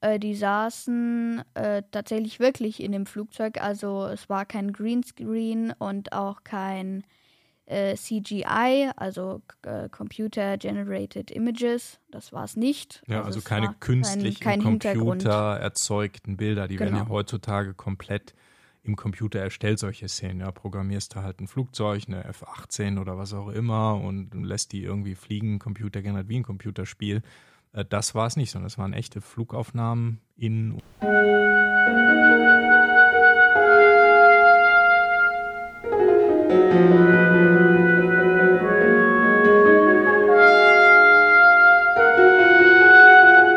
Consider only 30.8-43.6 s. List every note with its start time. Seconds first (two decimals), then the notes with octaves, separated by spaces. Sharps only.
31.02 G#3 F#5
31.86 A#3
32.08 D#4
32.29 A#4
32.50 A#4
32.71 A#4
33.12 A#4
33.55 G#4 F5
35.84 A#4
35.92 G#4
35.99 F#4
36.08 F4
36.28 D#4
36.50 F#3
36.71 F3
36.91 F#3 B4
37.13 F3
37.34 F3
37.55 F#3
37.75 F3
37.97 F#3
38.18 F#3
38.39 F#3
38.54 F#3
38.59 G#3 C#5
38.80 A#3
39.22 G#3
39.44 G#3
39.65 D#4
39.86 F#4
40.07 G#4
40.28 F5
41.96 A#4 F#5
42.17 F#4
42.39 F4
42.60 F#4
42.81 G#4
43.02 F#4
43.23 F4
43.37 G#4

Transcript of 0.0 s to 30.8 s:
äh, die saßen äh, tatsächlich wirklich in dem Flugzeug. Also es war kein Greenscreen und auch kein äh, CGI, also äh, Computer Generated Images. Das war es nicht. Ja, also, also keine künstlichen kein, kein Computer erzeugten Bilder. Die genau. werden ja genau. heutzutage komplett im Computer erstellt, solche Szenen. Ja, programmierst du halt ein Flugzeug, eine F-18 oder was auch immer und lässt die irgendwie fliegen, Computer generiert wie ein Computerspiel. Äh, das war es nicht, sondern es waren echte Flugaufnahmen innen und,